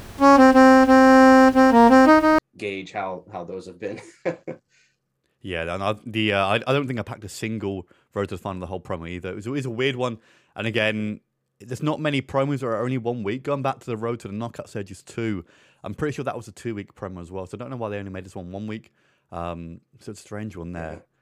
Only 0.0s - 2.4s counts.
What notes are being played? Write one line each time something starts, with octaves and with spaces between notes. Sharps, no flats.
C#4
C4
C4
C4
C4
A#3
C4
D#4
D#4